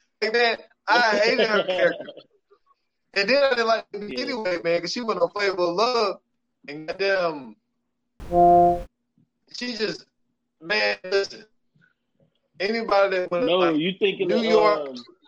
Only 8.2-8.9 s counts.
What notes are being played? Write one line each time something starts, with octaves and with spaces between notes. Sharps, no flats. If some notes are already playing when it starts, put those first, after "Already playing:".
F3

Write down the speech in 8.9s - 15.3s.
she just, man, listen. Anybody that went No, like, you thinking New of York, um,